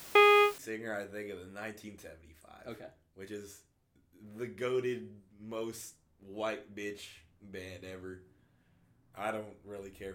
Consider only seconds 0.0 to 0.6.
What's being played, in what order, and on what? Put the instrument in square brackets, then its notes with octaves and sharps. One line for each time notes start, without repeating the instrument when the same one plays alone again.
[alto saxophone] G#4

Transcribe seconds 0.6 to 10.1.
singer, I think, of the 1975, Okay. which is the goaded most white bitch band ever. I don't really care